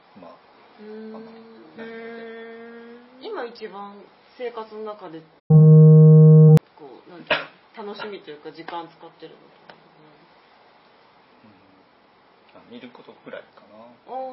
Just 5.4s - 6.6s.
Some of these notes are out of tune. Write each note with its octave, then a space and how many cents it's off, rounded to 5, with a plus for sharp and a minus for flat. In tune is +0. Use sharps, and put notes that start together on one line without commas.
D#3 +5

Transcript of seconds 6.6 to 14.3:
こうなんていうの楽しみというか時間使ってるのとかうん。あ見ることぐらいかな。